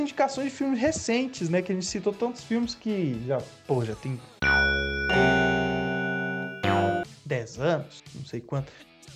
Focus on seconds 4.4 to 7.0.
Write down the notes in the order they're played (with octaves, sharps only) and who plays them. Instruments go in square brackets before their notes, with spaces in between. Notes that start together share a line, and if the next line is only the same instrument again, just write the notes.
[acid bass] C#2 [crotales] F#6 D7
[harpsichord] F#2 C3 [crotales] F7
[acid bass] G2 [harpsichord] F3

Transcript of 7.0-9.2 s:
10 anos, não sei quanto.